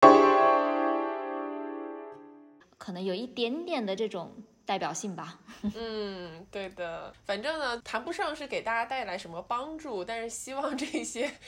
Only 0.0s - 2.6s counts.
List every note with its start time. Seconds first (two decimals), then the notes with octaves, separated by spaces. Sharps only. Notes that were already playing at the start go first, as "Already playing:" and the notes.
0.02 D4 E4 G4 G#4 C5 C#6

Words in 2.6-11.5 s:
可能有一点点的这种。代表性吧，嗯，对的，反正呢，谈不上是给大家带来什么帮助，但是希望这些